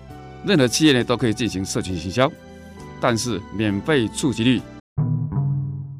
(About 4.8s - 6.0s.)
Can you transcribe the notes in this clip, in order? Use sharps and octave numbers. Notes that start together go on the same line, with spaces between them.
A#2 D3 D#3 B3
G2 C#3